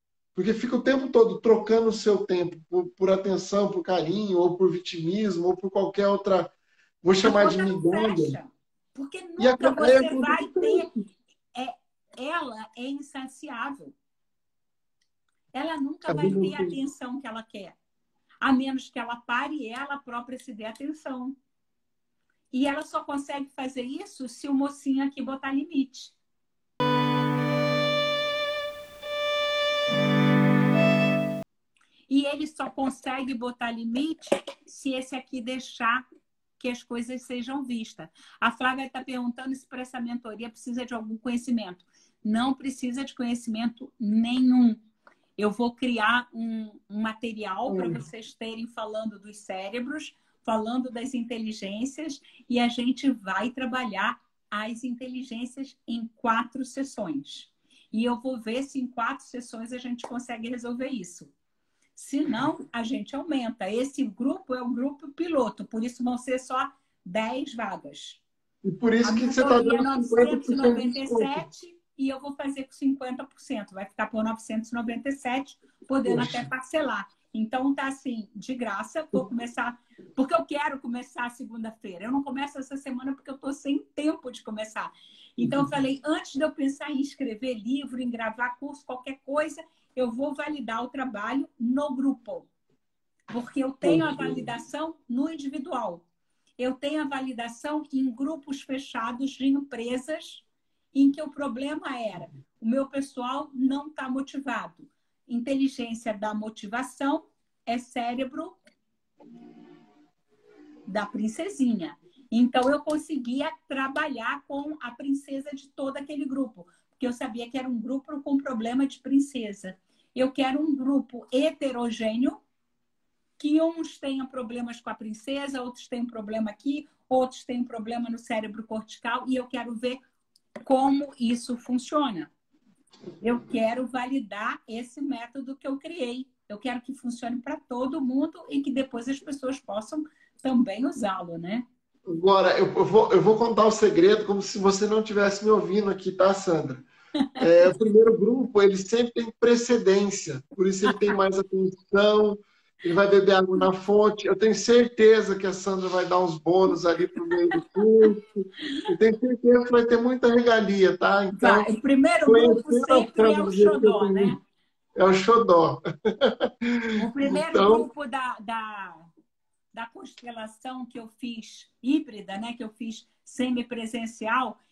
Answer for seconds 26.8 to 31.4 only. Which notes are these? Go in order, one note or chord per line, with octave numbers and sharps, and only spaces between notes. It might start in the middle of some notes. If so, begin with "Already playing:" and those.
Already playing: D3 B3 B4
D5
D5
D3 G3 B3
E5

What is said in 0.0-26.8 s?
Porque fica o tempo todo trocando o seu tempo por, por atenção, por carinho, ou por vitimismo, ou por qualquer outra. Vou chamar de migalha. Porque nunca você vai ter. É, ela é insaciável. Ela nunca vai ter a atenção que ela quer. A menos que ela pare e ela própria se dê atenção. E ela só consegue fazer isso se o mocinho aqui botar limite.